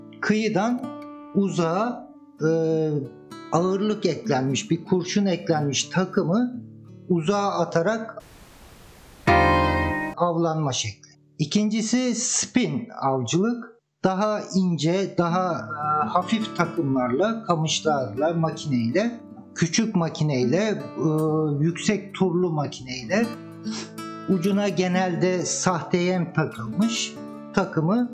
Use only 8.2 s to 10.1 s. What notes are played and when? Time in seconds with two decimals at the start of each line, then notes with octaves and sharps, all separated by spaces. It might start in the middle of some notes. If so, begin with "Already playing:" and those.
9.27 E2 D3 G3 D#4 F4 C5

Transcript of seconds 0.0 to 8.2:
kıyıdan uzağa e, ağırlık eklenmiş, bir kurşun eklenmiş takımı uzağa atarak